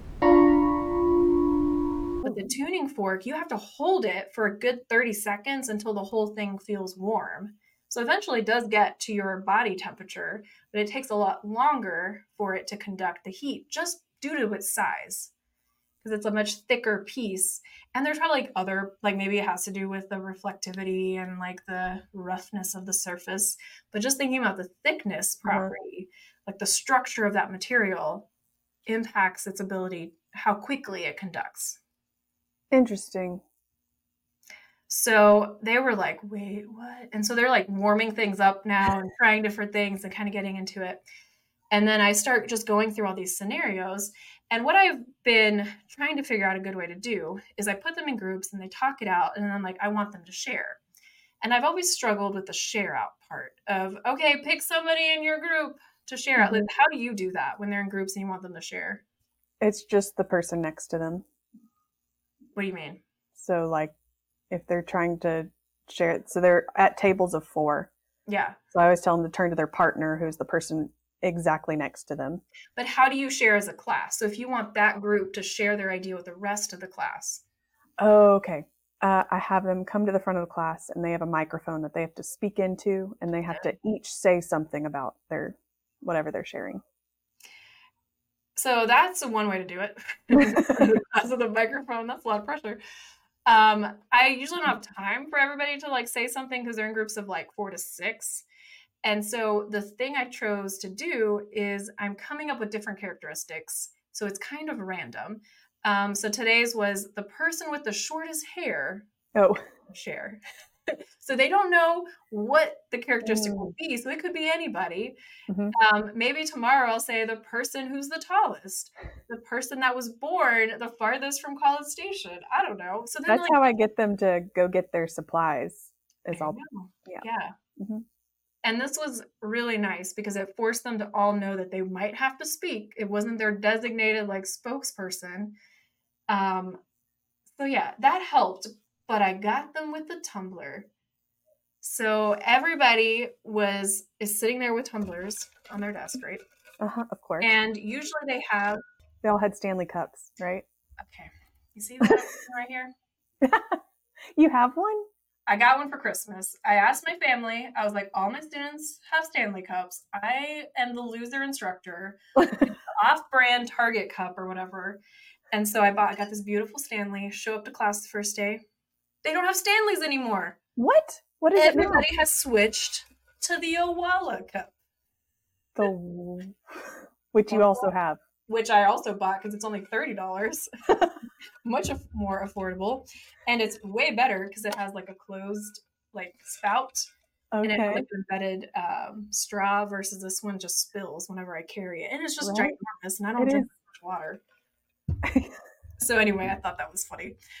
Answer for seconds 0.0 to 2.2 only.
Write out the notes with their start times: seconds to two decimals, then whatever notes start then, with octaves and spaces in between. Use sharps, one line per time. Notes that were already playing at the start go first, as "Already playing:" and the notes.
0.22 D4 F4 A#5 B5 C#6